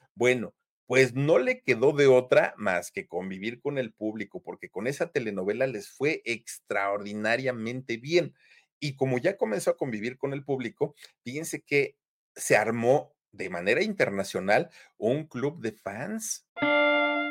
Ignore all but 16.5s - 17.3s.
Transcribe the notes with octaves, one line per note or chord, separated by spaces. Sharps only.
D4 F5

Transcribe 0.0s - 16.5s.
Bueno, pues no le quedó de otra más que convivir con el público, porque con esa telenovela les fue extraordinariamente bien. Y como ya comenzó a convivir con el público, fíjense que se armó de manera internacional un club de fans.